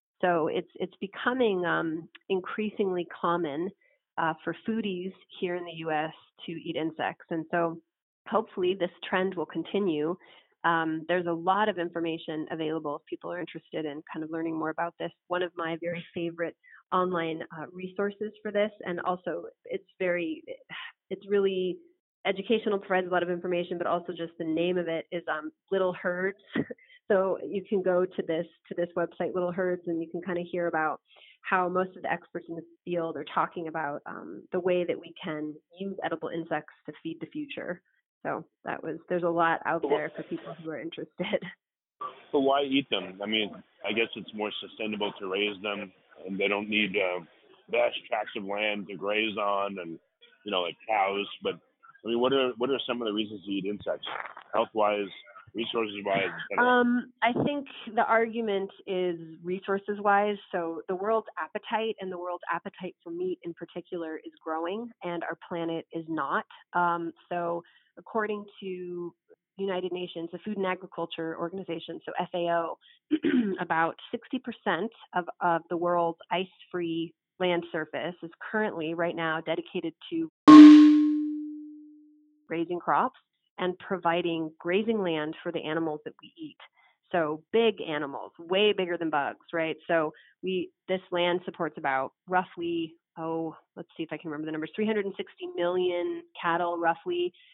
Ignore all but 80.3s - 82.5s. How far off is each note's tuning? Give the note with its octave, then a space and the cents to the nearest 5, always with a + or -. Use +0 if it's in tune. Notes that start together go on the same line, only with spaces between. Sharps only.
D4 +40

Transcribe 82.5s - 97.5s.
raising crops and providing grazing land for the animals that we eat. So big animals, way bigger than bugs, right? So we this land supports about roughly oh, let's see if I can remember the numbers, 360 million cattle roughly